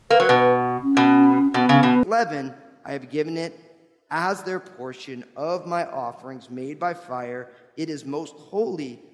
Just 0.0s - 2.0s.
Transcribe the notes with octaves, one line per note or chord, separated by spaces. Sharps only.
A#3 B4
F#3
B2 B4
B4
C#4
B2
B2 B3
C#3
B2